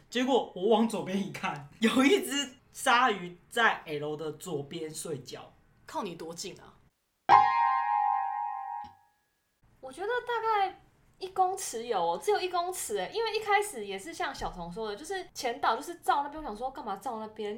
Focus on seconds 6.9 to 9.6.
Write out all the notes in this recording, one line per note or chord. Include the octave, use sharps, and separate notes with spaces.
G5 G#5 A#5 C6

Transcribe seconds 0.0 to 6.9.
结果我往左边一看，有一只鲨鱼在 L 的左边睡觉。靠你多近啊？